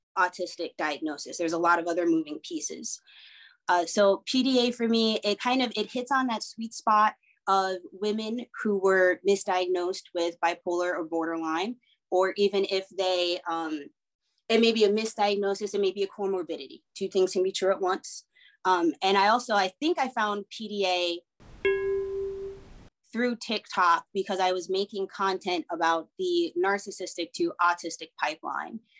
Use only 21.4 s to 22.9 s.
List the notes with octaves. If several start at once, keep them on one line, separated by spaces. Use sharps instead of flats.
G4